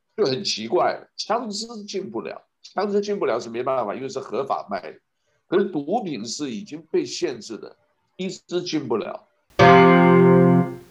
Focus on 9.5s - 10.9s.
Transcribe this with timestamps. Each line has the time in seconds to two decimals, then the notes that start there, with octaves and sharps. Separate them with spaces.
9.59 C3 F3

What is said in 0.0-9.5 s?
就很奇怪。枪支进不了，枪支进不了是没办法，因为是合法卖的。可是毒品是已经被限制的，一直进不了。